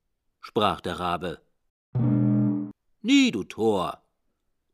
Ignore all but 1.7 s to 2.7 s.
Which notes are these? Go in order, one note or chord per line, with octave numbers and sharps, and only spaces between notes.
B2 G#3 A#3 D4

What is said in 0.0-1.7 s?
Sprach der Rabe,